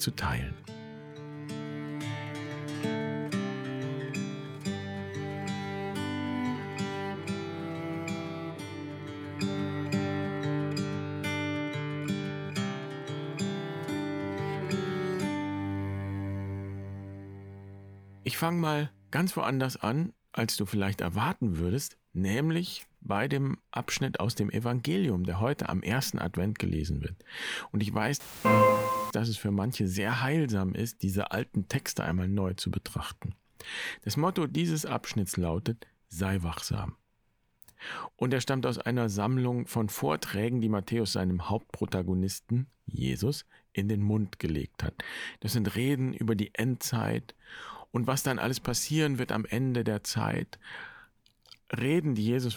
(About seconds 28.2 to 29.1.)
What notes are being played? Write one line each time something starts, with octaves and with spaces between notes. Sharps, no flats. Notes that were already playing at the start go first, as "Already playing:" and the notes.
A2 C5